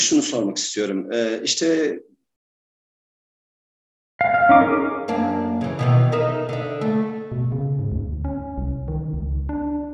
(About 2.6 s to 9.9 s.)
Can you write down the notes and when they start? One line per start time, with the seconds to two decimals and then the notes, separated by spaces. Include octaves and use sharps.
4.21 F5
4.34 F5
4.49 C#4 D#4 D6
4.61 G#4 A#4
5.08 F#2 A#3 D4
5.61 C#3 E3
5.79 B2 D#3 E3
6.12 D#4 A#4 E5
6.49 D3 E5
6.81 A3
7.32 B2
7.52 C#3
7.79 G#2
7.92 D2
8.25 C#4
8.58 C2
8.88 D#3
9.14 C#2
9.49 D4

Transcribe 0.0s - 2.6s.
şunu sormak istiyorum. Ee, işte